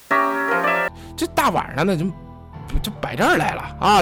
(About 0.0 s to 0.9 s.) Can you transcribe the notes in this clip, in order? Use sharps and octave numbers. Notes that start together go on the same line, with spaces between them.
C#4 G4 E5 A#5
F3 A#4
D5 E5